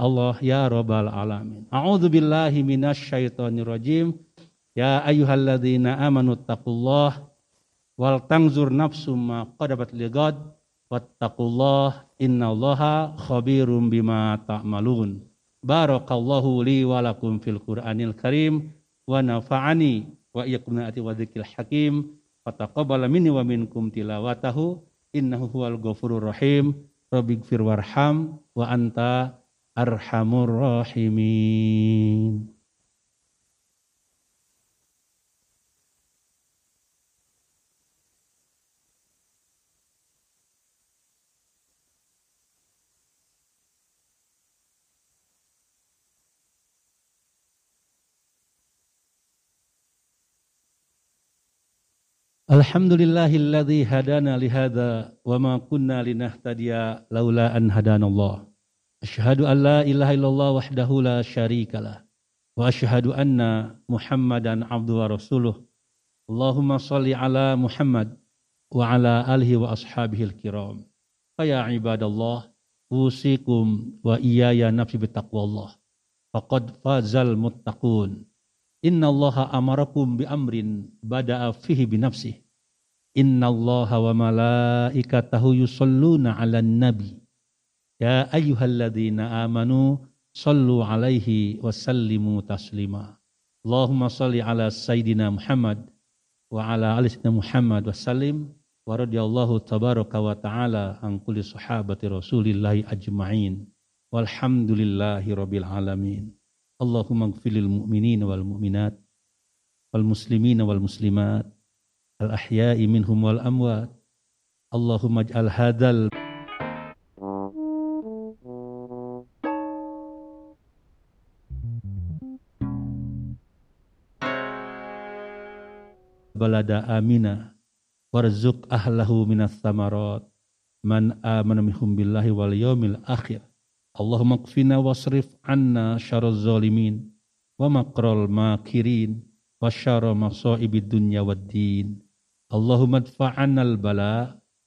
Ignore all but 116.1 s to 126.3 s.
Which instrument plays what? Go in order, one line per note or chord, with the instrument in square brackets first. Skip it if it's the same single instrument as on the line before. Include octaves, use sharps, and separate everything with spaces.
[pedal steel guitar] D3 E3 B5 [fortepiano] D4 E4
[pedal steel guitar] G#4 F#5
[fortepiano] D#2 A#3 C4 [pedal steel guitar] C5
[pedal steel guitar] D#4 A4
[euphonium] G2
D#4
A3
B2
B2
[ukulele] D#4 C#5 A5
[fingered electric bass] C2
A#2
G2
F2
D#3
C4
[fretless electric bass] D#1 B2 G#3 C#4
[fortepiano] C3 [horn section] G#3 [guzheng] F#4 C5 C#5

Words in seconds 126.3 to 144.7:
balada amina warzuq ahlahu minas samarat. Man amana minhum wal yaumil akhir. Allahumma kfina wasrif anna syarraz zalimin wa makral makirin wa syarra masaibid dunya wad din. Allahumma dfa'anna al bala